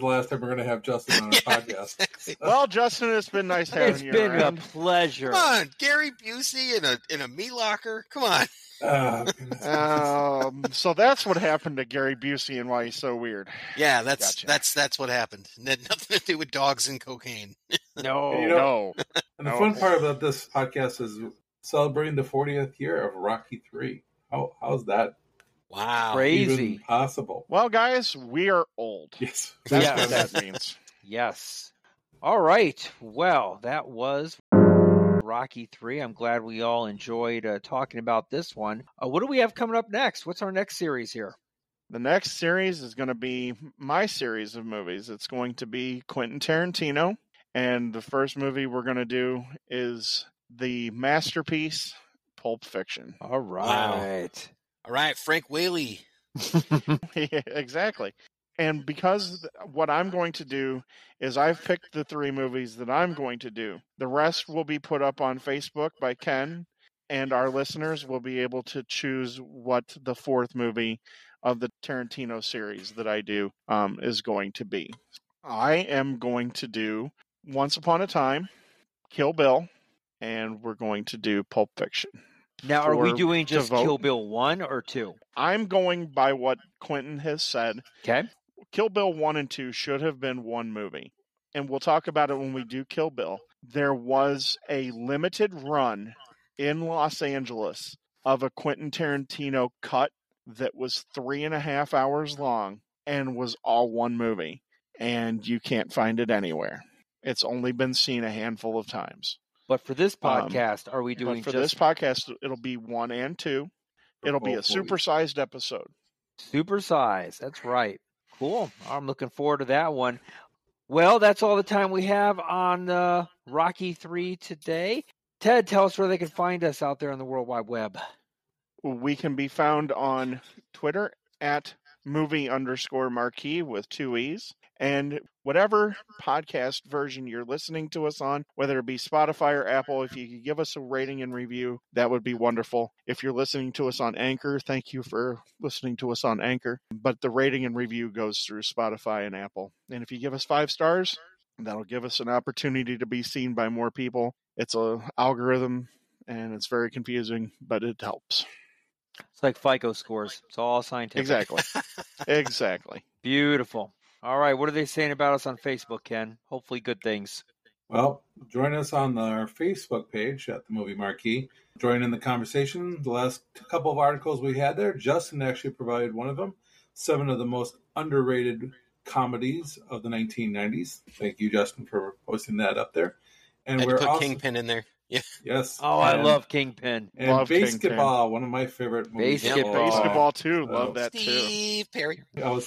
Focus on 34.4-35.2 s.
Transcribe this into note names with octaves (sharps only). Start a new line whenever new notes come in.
G2 F3 G#3